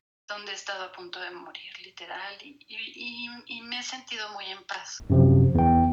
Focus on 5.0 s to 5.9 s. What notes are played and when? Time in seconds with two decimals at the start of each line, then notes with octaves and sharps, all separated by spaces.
5.10 F#2 C3 F3
5.55 E2 G5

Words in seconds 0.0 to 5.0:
donde he estado a punto de morir, literal, y, me he sentido muy en paz,